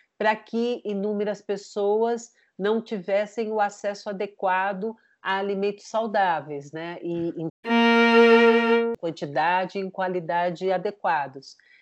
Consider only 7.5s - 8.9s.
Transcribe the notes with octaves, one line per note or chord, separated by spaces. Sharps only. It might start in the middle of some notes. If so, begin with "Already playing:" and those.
A#3 A#4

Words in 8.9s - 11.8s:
quantidade e em qualidade adequados.